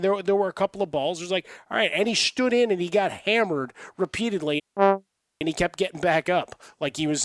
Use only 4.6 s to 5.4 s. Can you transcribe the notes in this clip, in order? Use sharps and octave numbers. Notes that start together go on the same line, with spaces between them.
G3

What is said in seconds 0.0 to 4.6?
there, there were a couple of balls. It was like, all right, and he stood in and he got hammered repeatedly,